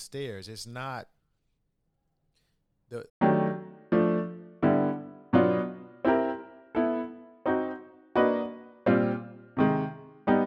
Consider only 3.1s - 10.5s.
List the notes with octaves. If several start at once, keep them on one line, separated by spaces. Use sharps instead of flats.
D#3 F#3 A3 D4 G4
F3 A3 D4
D3 G3 B3 E4
B2 F#3 B3 D4 F4
C4 E4 G4 A#4
B3 E4 A4
C4 D#4 F#4
A#3 D4 F#4 B4 D#5
A#2 G3 C4 F4
C3 D#3 G#3
G3 B3 D#4 G4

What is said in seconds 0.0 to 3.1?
stairs. It's not the